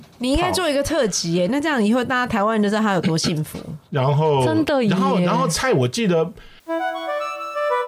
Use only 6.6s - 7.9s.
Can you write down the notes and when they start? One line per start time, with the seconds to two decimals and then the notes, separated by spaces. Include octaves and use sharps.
6.68 E4
6.80 F#5
6.95 C#6
7.08 D5
7.20 E6
7.40 E6
7.55 D5
7.70 B4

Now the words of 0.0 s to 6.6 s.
你应该做一个特辑耶，那这样以后大家台湾人就知道他有多幸福。然后真的，然后然后菜，我记得